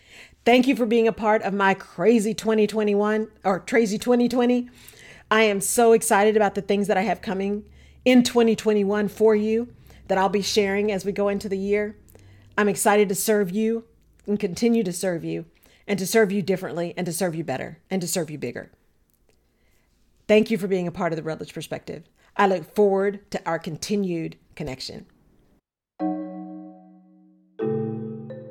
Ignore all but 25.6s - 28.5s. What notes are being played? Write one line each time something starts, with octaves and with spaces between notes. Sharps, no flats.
F#3 D#4 C#5 F#5
A#2 C#3 A3 E4 F#4 A4
C5